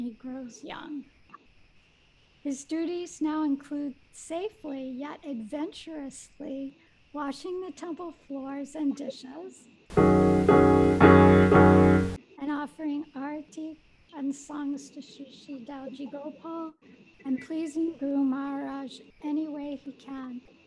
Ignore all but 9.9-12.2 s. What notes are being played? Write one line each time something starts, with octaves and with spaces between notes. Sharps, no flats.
F#2 D#3 F#3 C#4 G#4
F#2 D#3 F#3 C#4 G#4
F#2 D#3 F#3 C#4 G#4
F#2 D#3 F#3 C#4 G#4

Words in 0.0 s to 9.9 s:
he grows young. His duties now include safely yet adventurously washing the temple floors and dishes